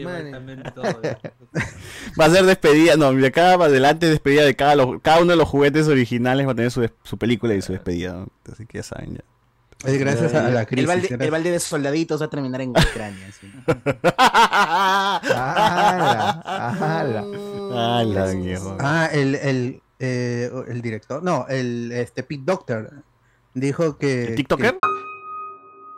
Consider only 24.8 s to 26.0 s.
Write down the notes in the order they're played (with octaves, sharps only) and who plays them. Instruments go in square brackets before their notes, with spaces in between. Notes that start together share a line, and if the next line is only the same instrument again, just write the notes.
[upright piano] D#6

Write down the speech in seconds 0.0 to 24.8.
ya. Va a ser despedida, no, de acá para adelante despedida de cada, lo- cada uno de los juguetes originales va a tener su, su película y su despedida. ¿no? Así que ya saben ya. Es gracias a la El crisis. balde, gracias. el balde de soldaditos va a terminar en Ucrania. sí. ¡Hala! ¡Hala! Ah, la viejo. Ah, el, el, eh, el director, no, el este Pete Doctor dijo que. ¿El TikToker?